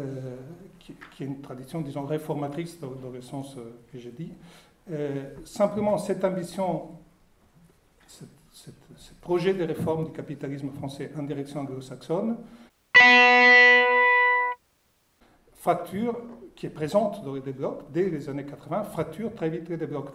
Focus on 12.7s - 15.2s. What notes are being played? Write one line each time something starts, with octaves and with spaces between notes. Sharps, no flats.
B4 F#5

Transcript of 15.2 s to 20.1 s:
fracture qui est présente dans les blocs dès les années 80, fracture très vite les blocs.